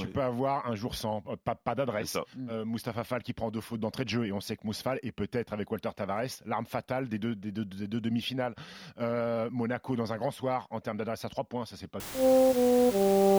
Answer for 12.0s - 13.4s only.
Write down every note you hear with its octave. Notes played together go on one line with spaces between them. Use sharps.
C4
B3
G3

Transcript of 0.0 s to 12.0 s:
tu peux avoir un jour sans euh, pas, d'adresse. ça. Euh, Mustapha Fall qui prend deux fautes d'entrée de jeu et on sait que Mousfal est peut-être avec Walter Tavares l'arme fatale des deux, des deux, des deux demi-finales. Euh, Monaco dans un grand soir en termes d'adresse à trois points, ça s'est pas